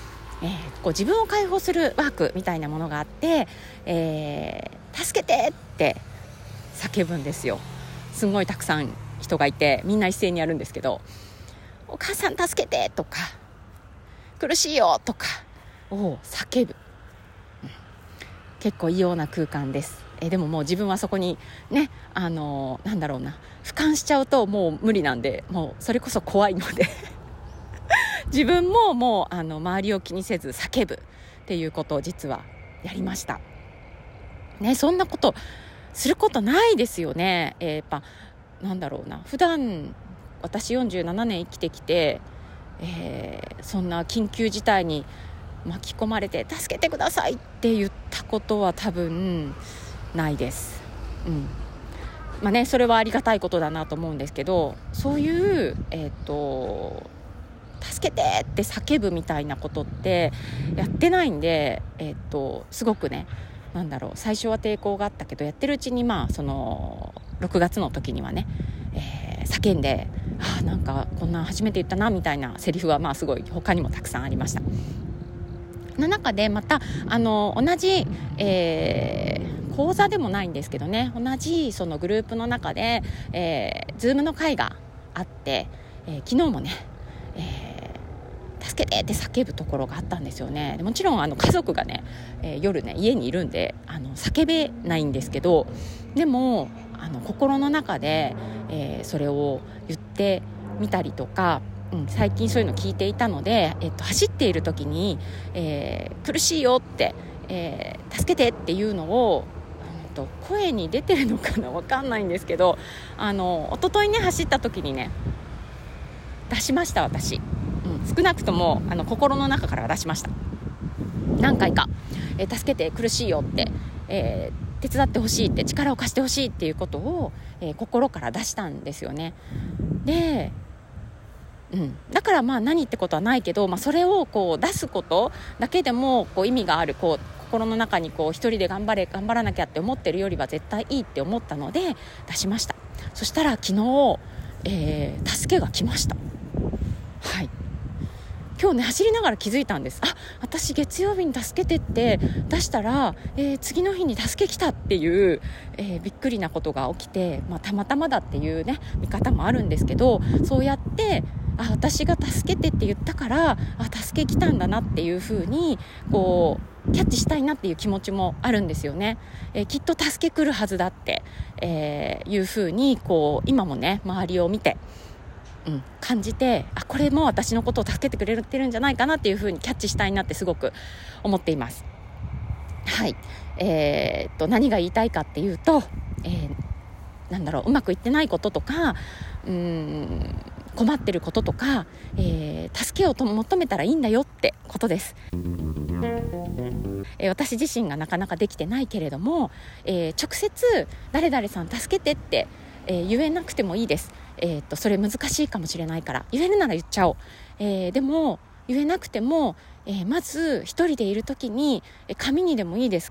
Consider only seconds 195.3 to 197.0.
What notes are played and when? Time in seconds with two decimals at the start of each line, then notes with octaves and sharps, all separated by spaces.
195.33 F2
195.45 F2
195.59 D#2
195.76 D2
195.89 F2
196.02 A#3
196.17 D#1
196.33 F3
196.45 E1
196.58 B2
196.71 G#1
196.85 G2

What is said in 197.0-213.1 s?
えー、私自身がなかなかできてないけれども、えー、直接誰々さん助けてって、え言えなくてもいいです、えっとそれ難しいかもしれないから。言えるなら言っちゃおう、えでも言えなくても、えまず一人でいる時に、紙にでもいいです。